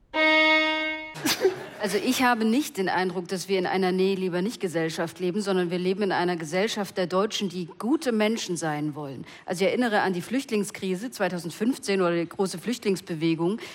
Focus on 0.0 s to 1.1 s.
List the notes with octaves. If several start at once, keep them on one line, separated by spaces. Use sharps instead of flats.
D#4 A#5